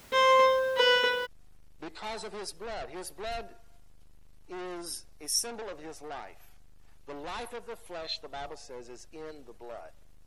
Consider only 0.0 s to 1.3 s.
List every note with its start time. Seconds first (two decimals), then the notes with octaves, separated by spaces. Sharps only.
0.12 C5
0.76 B4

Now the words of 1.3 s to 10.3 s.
because of His blood. His blood is a symbol of His life. The life of the flesh, the Bible says, is in the blood.